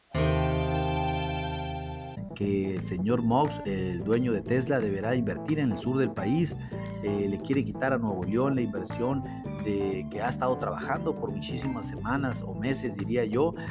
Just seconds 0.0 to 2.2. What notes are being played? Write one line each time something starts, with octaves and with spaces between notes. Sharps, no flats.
D#2 C3 D#3 F5 G5 A5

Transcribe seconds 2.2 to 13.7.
que el señor Mox, el dueño de Tesla, deberá invertir en el sur del país. Eh, le quiere quitar a Nuevo León la inversión de que ha estado trabajando por muchísimas semanas o meses, diría yo,